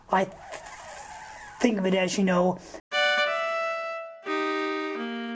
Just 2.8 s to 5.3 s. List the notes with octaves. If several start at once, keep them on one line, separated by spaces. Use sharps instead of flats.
D5 F#5
E5
D#4 G4
A#3